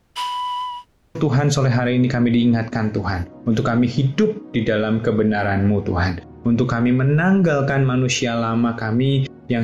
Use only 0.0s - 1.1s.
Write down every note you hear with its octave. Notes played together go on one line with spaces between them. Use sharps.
B5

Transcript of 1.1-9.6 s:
Tuhan sore hari ini kami diingatkan Tuhan untuk kami hidup di dalam kebenaran-Mu Tuhan. Untuk kami menanggalkan manusia lama kami yang